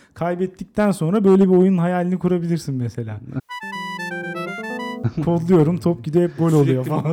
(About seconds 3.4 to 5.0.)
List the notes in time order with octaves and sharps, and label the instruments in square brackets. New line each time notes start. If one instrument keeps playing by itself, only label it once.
[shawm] B5
[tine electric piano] G3 [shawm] A5
[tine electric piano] F3 [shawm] B5
[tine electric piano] F3 [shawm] A5
[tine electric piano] F3 [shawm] G5
[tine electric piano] E3 [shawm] G5
[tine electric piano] F3 [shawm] E5
[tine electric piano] G3 [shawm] F5
[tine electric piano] A3
[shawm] A5
[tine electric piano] B3
[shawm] B5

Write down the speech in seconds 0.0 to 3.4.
Kaybettikten sonra böyle bir oyunun hayalini kurabilirsin mesela.